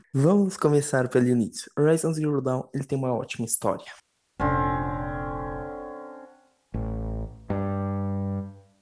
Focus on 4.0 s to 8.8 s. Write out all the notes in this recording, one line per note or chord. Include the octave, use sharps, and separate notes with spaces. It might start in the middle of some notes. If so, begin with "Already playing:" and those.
F1 A#1 D3 C4 C#4
A1
G2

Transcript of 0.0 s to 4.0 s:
vamos começar pelo início. Horizon Zero Dawn, ele tem uma ótima história.